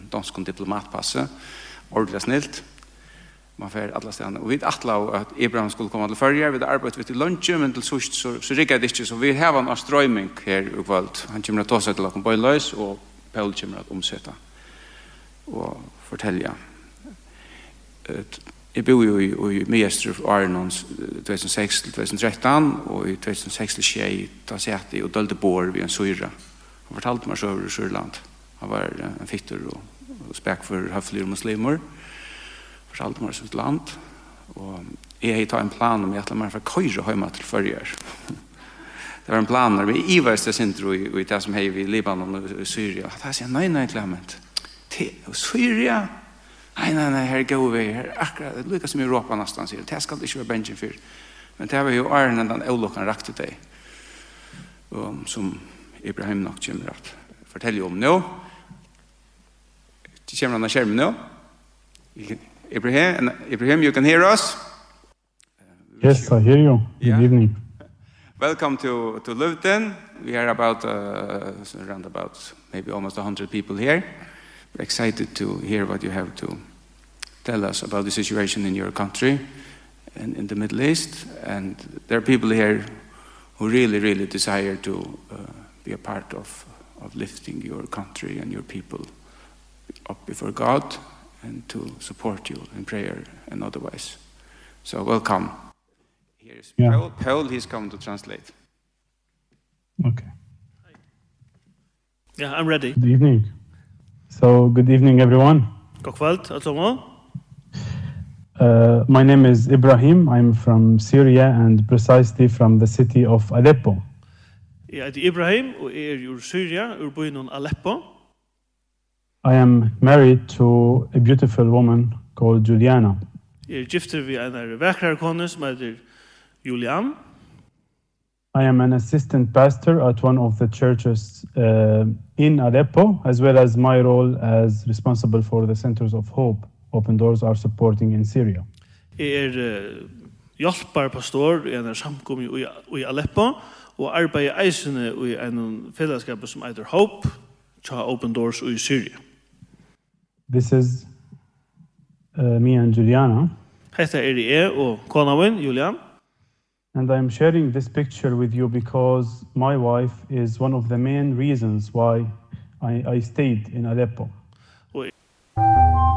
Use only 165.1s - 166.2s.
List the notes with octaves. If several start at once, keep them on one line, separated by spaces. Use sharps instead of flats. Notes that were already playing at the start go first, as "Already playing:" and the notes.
A2 G5
E2
C6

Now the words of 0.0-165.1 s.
dansk diplomatpasse, ordentlig snilt. Man får alle stedene. Og vi atla at Ibrahim skulle komme til førje, vi arbeidet vidt i lunsje, men til sørst så, så rikker det ikke, så vi har en strøyming her i kveld. Han kommer til å ta seg til å komme på løs, og Paul kommer til å omsette og fortelle Jeg bor jo i, i Mjester og Arnon 2006-2013 og i 2006-2006 da satt jeg og dølte bor ved en syre. Han fortalte meg søver i Sørland. Han var en fitter og, og spek for høflige muslimer. Fortalte meg søver land. Og jeg har tatt en plan om jeg at meg for køyre hjemme til førjer. det var en plan der vi iverste sintro i, i det som hei i Libanon og Syria. Da sier jeg, nei, nei, Clement. Til Syria? Nei, nei, nei, her går vi, her akkurat, det lykkes som i Europa nesten, sier, det skal ikke være bensin for. Men det var jo æren enn den avlokken rakte deg, um, som Ibrahim nok kommer at fortelle om nå. Det kommer han av skjermen nå. Ibrahim, Ibrahim, you can hear us? Yes, I hear you. Yeah. Evening. Welcome to, to Luton. We are about, uh, around about maybe almost 100 people here. We're excited to hear what you have to tell us about the situation in your country and in the Middle East. And there are people here who really, really desire to uh, be a part of, of lifting your country and your people up before God and to support you in prayer and otherwise. So welcome. Here is yeah. Paul. Paul, he's come to translate. Okay. Yeah, I'm ready. Good evening. So, good evening, everyone. God kvöld, sammen. Uh, my name is Ibrahim. I'm from Syria and precisely from the city of Aleppo. Jeg heter Ibrahim og er ur Syria, ur byen Aleppo. I am married to a beautiful woman called Juliana. Jeg er gifter vi en vekkere kone som heter Julian. I am an assistant pastor at one of the churches uh, in Aleppo, as well as my role as responsible for the Centers of Hope Open Doors are supporting in Syria. Er uh, hjálpar pastor i en samkomi i, i Aleppo og arbeiði eisene i en fellesskap som heter Hope tja Open Doors i Syria. This is uh, me and Juliana. Hetta er jeg og kona min, Julian. And I'm sharing this picture with you because my wife is one of the main reasons why I, I stayed in Aleppo. Og